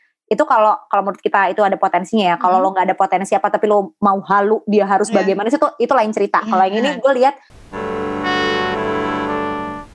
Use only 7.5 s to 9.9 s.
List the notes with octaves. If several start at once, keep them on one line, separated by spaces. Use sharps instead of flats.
G2 D3 F#3 A3
F#4
E4
D4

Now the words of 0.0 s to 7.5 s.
itu kalau kalau menurut kita itu ada potensinya ya kalau Hmm. lo nggak ada potensi apa tapi lo mau halu dia harus Iya. bagaimana itu itu lain cerita Iya, kalau yang ini iya. gue lihat